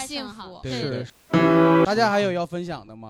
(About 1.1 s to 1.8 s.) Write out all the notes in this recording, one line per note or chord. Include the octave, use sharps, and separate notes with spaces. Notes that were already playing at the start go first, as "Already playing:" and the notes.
E3 C#4 E4 G4 B4